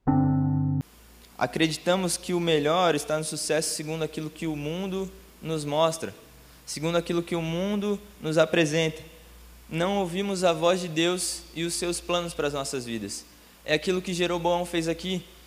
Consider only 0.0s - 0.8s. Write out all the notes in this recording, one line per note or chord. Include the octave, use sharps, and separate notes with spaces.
G2 D3 C4 D4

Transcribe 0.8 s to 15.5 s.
Acreditamos que o melhor está no sucesso segundo aquilo que o mundo nos mostra, segundo aquilo que o mundo nos apresenta. Não ouvimos a voz de Deus e os seus planos para as nossas vidas é aquilo que Jeroboão fez aqui.